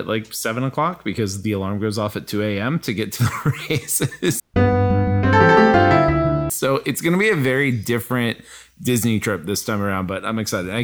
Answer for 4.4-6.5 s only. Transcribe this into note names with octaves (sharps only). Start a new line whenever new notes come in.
G2 B3
G2
G2
G2
G2 C4
A4
E3 G4
A4
A3 G4
G2 F4
D3 E4
D2 E4
D3